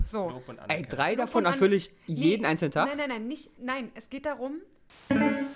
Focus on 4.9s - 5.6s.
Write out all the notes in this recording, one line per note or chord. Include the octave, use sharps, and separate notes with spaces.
C#4
A3
D4
C#4